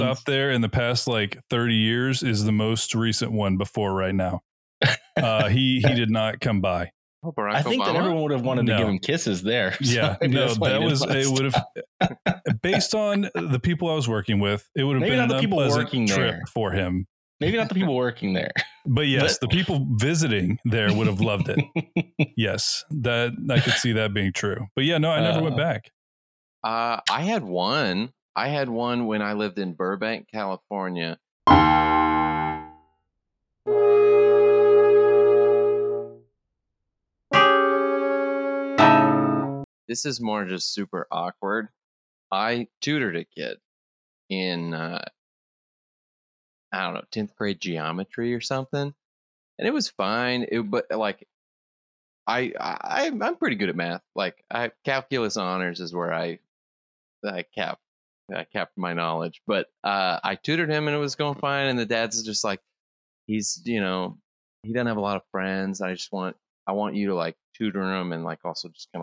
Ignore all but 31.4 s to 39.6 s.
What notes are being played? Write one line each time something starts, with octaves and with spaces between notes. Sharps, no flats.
D#2 C6
A#2 G#4
C#4 G4 G#4
A2 C#3 D#4 E5 A5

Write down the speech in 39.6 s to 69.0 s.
This is more just super awkward. I tutored a kid in, uh, I don't know, 10th grade geometry or something. And it was fine. It, but like, I, I, I'm pretty good at math. Like, I, calculus honors is where I, I cap, I capped my knowledge. But uh, I tutored him and it was going fine. And the dad's just like, he's, you know, he doesn't have a lot of friends. I just want I want you to like tutor him and like also just kind